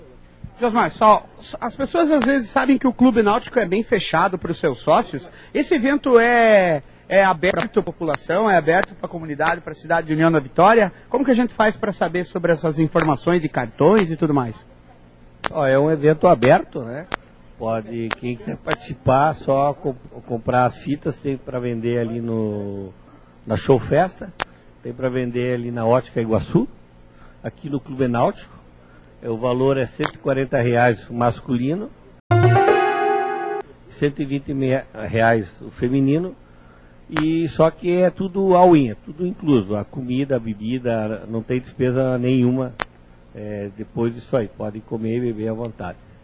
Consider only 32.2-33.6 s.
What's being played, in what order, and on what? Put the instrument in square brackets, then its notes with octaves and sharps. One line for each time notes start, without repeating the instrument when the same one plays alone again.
[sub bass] A2 [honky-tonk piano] F4
[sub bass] A#2 [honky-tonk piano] F#4
[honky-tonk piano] G4
G#4